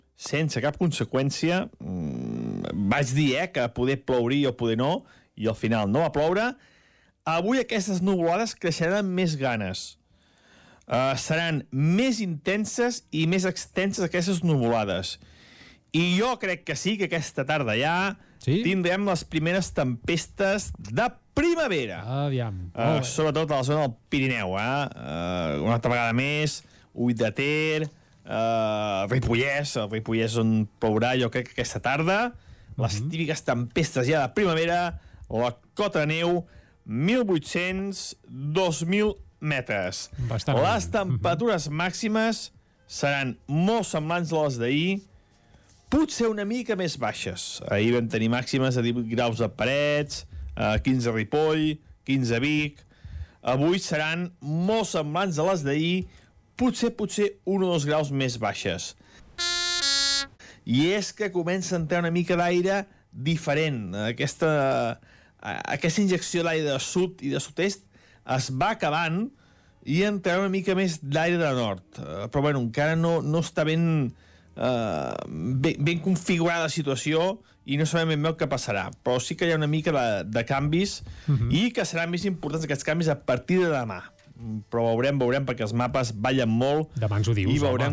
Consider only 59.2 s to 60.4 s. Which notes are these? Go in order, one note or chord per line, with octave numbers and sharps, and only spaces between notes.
F4
C#4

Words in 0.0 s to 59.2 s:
sense cap conseqüència, mm, vaig dir eh, que poder plouria o poder no, i al final no va ploure. Avui aquestes nuvolades creixeran més ganes. Uh, seran més intenses i més extenses aquestes nuvolades. I jo crec que sí, que aquesta tarda ja sí? tindrem les primeres tempestes de primavera. Aviam. Uh, sobretot a la zona del Pirineu, eh? Uh, una altra vegada més, Ull de Ter, uh, Ripollès, el Ripollès on plourà jo crec que aquesta tarda, les típiques tempestes ja de primavera, la cota de neu, 1.800-2.000 metres. Bastant les bé. temperatures màximes seran molt semblants a les d'ahir, potser una mica més baixes. Ahir vam tenir màximes de 18 graus a Parets, eh, 15 a Ripoll, 15 a Vic. Avui seran molt semblants a les d'ahir, potser, potser un o dos graus més baixes.